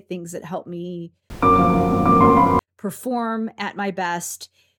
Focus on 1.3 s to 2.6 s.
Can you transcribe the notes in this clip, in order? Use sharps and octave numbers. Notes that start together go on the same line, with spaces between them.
F#2 D6
F3
F3
G#1
F#2 D6
F#2 C6
F3 B5